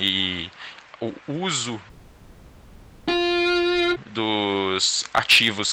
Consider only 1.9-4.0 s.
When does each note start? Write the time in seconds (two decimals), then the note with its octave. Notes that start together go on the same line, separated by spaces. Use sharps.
3.08 F4